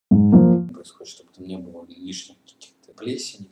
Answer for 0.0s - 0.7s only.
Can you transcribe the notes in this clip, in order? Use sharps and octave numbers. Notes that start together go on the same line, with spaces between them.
G#2
F3 A#3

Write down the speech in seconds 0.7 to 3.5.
происходит, чтобы там не было лишних каких-то плесени